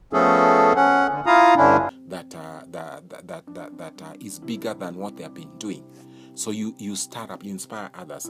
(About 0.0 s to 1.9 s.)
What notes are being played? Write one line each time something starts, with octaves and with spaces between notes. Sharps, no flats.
F3 A3 B3 C#4 G#4 A4
C#4 F#5
D3
E4 F4 F5 A#5 D#6
G2 D3 C#4 D4 E4